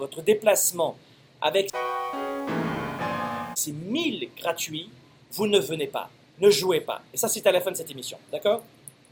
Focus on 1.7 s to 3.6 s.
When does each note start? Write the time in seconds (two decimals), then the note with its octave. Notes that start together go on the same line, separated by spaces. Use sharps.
1.73 F#4 B4 D#5 F#5 G5 C#6
2.13 C#4 G#4
2.47 G#2 C3 E3 A3 A#3
2.62 C#2 G2
2.98 G1 A#2 F3 D5 G#5 C6